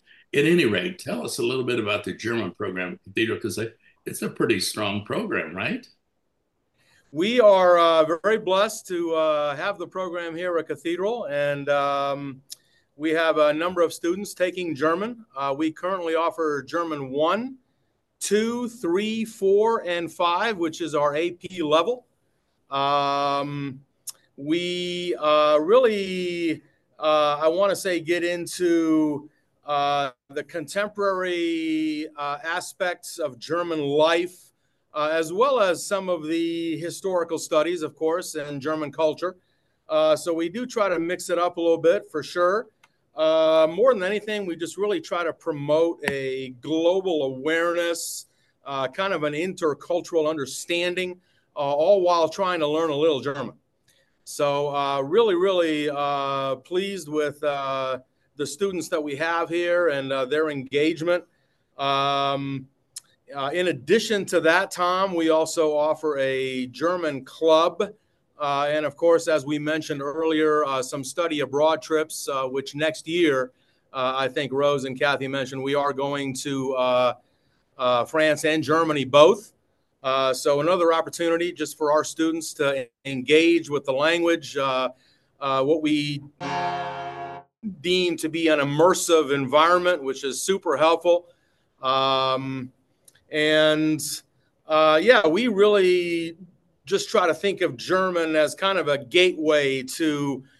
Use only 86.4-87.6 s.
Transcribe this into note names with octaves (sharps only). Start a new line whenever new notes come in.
F2 C#3 F3